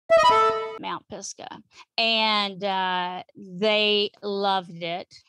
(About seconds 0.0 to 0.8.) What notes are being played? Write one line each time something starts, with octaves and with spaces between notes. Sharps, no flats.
E5
D#5
B5
A4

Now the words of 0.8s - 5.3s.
Mount Pisgah, and uh, they loved it.